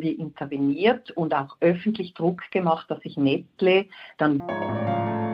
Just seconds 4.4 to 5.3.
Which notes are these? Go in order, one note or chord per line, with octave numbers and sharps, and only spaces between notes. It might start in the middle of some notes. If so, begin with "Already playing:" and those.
Already playing: F3
G#2 C#5
C#5
A1
D5
F3 F5
A3